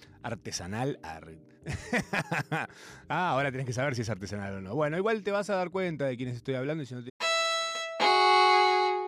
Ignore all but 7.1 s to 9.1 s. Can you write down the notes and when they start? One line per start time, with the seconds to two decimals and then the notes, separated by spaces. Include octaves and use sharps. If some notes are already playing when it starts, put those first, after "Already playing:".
7.21 E5
7.99 F#4 G#4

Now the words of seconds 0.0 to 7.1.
artesanal. ah, ahora tienes que saber si es artesanal o no. Bueno, igual te vas a dar cuenta de quiénes estoy hablando y si no te